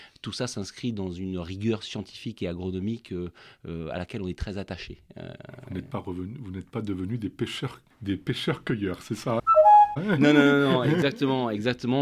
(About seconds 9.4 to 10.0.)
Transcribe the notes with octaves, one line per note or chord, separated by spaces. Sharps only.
E6
D#5
G#5